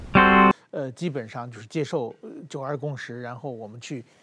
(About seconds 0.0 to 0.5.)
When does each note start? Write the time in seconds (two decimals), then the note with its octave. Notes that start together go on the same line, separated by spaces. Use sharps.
0.15 G3 C4 F#4 A4 C5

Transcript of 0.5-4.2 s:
呃，基本上就是接受九二共识，然后我们去